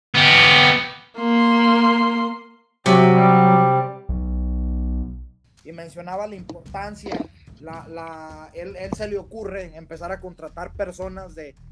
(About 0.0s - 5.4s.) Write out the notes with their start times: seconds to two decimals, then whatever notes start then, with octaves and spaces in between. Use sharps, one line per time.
0.15 B3 G4
1.19 A#3 C6
2.86 C3 F#3 G5
3.15 G3
4.09 B1